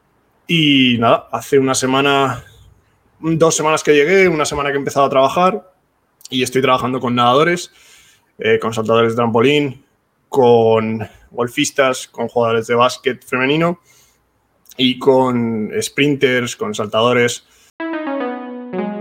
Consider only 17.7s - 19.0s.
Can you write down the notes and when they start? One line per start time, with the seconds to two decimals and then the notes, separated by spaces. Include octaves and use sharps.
17.80 E4
17.93 D#4
18.07 C#4
18.20 B3
18.73 F#3
18.78 G#3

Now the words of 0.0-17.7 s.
Y nada, hace una semana, dos semanas que llegué, una semana que he empezado a trabajar y estoy trabajando con nadadores, eh, con saltadores de trampolín, con golfistas, con jugadores de básquet femenino y con sprinters, con saltadores.